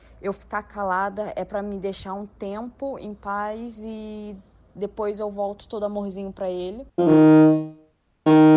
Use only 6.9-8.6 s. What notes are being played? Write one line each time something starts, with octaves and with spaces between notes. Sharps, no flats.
F3
D#3
D#3